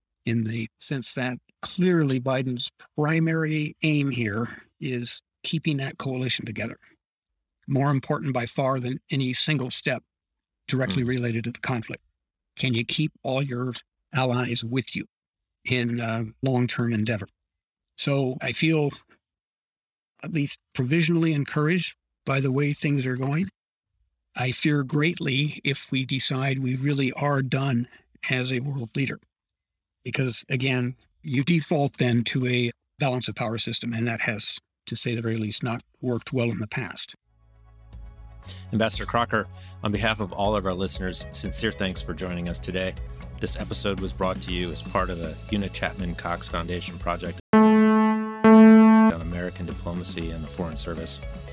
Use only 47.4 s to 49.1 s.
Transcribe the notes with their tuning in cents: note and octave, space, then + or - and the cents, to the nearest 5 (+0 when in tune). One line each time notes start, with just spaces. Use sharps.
A3 -25
A3 +0